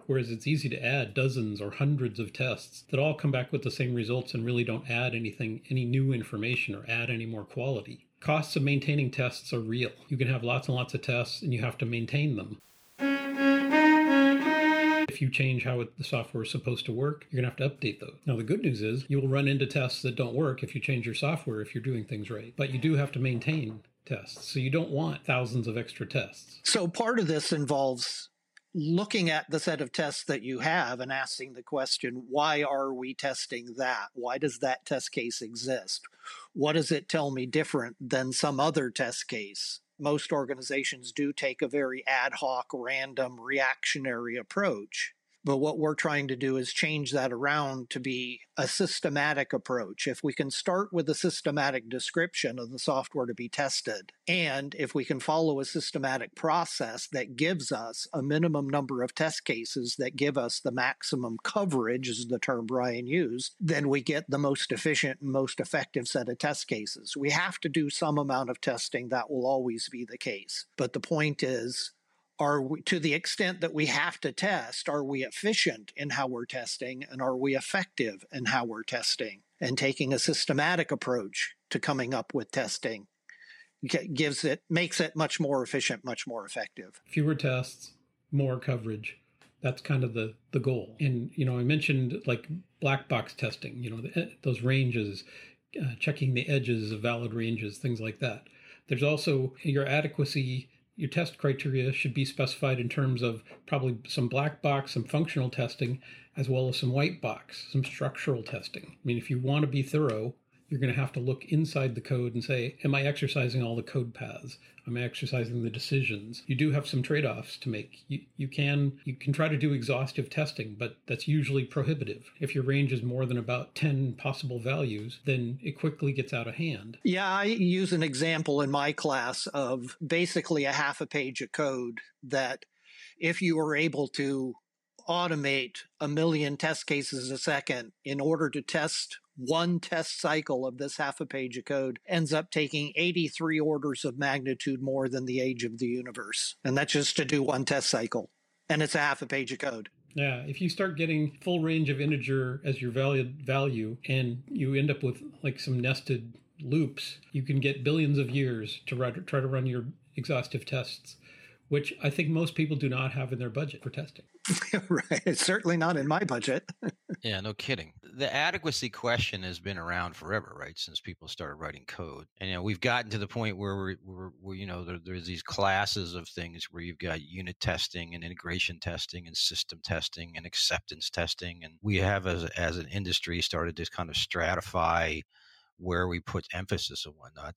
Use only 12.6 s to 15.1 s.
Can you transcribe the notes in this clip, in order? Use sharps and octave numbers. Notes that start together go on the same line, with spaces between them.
C#4
C#4
D#4
C#4
D#4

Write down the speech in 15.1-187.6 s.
If you change how it, the software is supposed to work, you're going to have to update those. Now, the good news is you will run into tests that don't work if you change your software if you're doing things right, but you do have to maintain tests. So you don't want thousands of extra tests. So part of this involves looking at the set of tests that you have and asking the question, why are we testing that? Why does that test case exist? What does it tell me different than some other test case? Most organizations do take a very ad hoc, random, reactionary approach. But what we're trying to do is change that around to be a systematic approach. If we can start with a systematic description of the software to be tested, and if we can follow a systematic process that gives us a minimum number of test cases that give us the maximum coverage, is the term Brian used, then we get the most efficient and most effective set of test cases. We have to do some amount of testing. That will always be the case. But the point is, are we, to the extent that we have to test, are we efficient in how we're testing and are we effective in how we're testing? And taking a systematic approach to coming up with testing gives it, makes it much more efficient, much more effective. Fewer tests, more coverage. That's kind of the, the goal. And, you know, I mentioned like black box testing, you know, the, those ranges, uh, checking the edges of valid ranges, things like that. There's also your adequacy your test criteria should be specified in terms of probably some black box, some functional testing, as well as some white box, some structural testing. I mean, if you want to be thorough, you're going to have to look inside the code and say, Am I exercising all the code paths? Am I exercising the decisions? You do have some trade offs to make. You, you can you can try to do exhaustive testing, but that's usually prohibitive. If your range is more than about 10 possible values, then it quickly gets out of hand. Yeah, I use an example in my class of basically a half a page of code that if you were able to automate a million test cases a second in order to test one test cycle of this half a page of code ends up taking 83 orders of magnitude more than the age of the universe. And that's just to do one test cycle. And it's a half a page of code. Yeah, if you start getting full range of integer as your value value and you end up with like some nested loops, you can get billions of years to try to run your exhaustive tests which I think most people do not have in their budget for testing. right. It's certainly not in my budget. yeah, no kidding. The adequacy question has been around forever, right? Since people started writing code. And, you know, we've gotten to the point where we're, we're, we're you know, there, there's these classes of things where you've got unit testing and integration testing and system testing and acceptance testing. And we have, as, as an industry, started to kind of stratify where we put emphasis and whatnot.